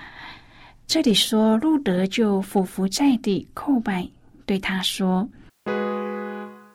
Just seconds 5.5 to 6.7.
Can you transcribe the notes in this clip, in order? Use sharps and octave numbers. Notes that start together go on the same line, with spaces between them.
G#3 F#4 G#4 B4